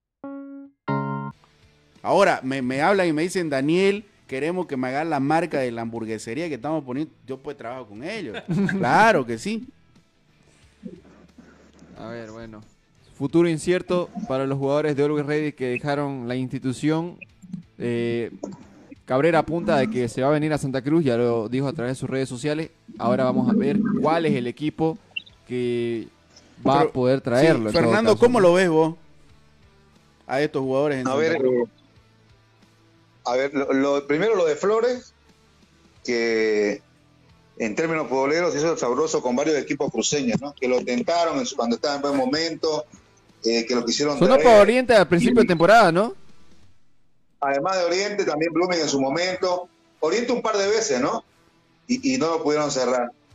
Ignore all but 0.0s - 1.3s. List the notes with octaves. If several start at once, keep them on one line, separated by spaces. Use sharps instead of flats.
C#4
C#3 G#3 A#5 C6 F6